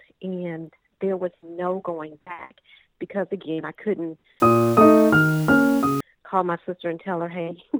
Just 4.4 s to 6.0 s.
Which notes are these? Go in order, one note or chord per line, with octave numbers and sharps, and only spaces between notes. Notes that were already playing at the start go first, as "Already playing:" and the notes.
A#2 D#6
A3 D#4 D#6
D#3 F6
A#3 C#4 F6
C#3 D#6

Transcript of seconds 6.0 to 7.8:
call my sister and tell her, "Hey,